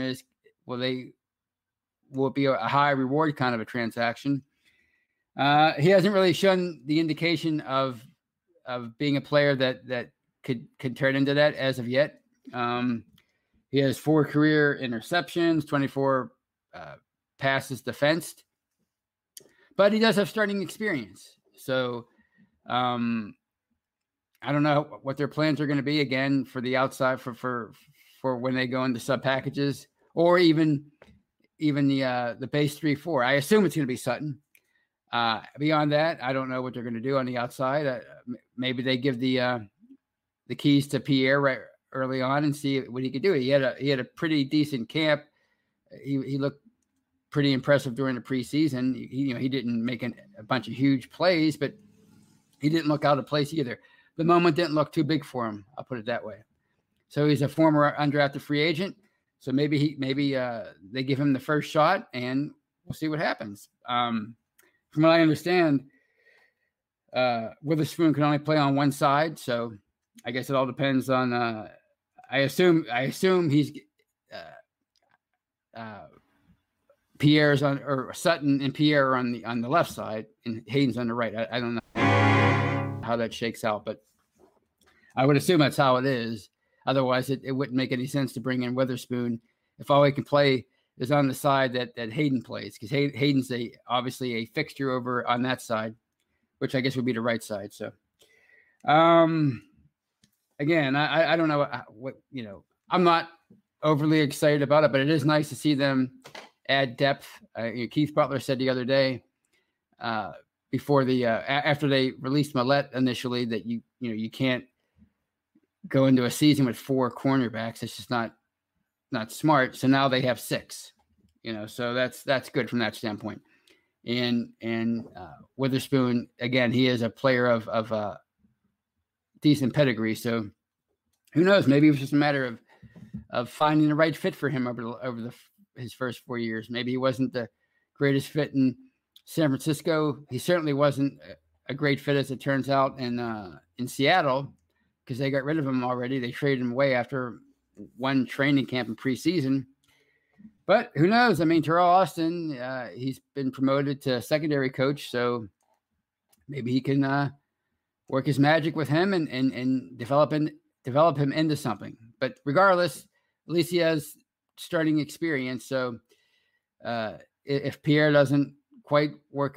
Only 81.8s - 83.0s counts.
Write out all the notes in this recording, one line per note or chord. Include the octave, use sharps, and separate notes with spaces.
G#2 C#3 C#4 F4 G4 B4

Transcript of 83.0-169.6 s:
how that shakes out, but I would assume that's how it is. Otherwise, it, it wouldn't make any sense to bring in Witherspoon if all he can play is on the side that that Haden plays because Hay, Haden's a obviously a fixture over on that side. which I guess would be the right side. So, um, again, I I don't know what, what you know. I'm not overly excited about it, but it is nice to see them add depth. Uh, you know, Keith Butler said the other day, uh, before the uh, after they released Maulet initially, that you you know you can't go into a season with four cornerbacks. It's just not not smart. So now they have six. You know, so that's that's good from that standpoint. And and uh, Witherspoon again, he is a player of of uh, decent pedigree. So who knows? Maybe it was just a matter of of finding the right fit for him over the, over the his first four years. Maybe he wasn't the greatest fit in San Francisco. He certainly wasn't a great fit, as it turns out, in uh, in Seattle because they got rid of him already. They traded him away after one training camp in preseason. But who knows? I mean, Teryl Austin, uh, he's been promoted to secondary coach, so maybe he can uh, work his magic with him and and and develop in, develop him into something. But regardless, at least he has starting experience. So uh, if Pierre doesn't quite work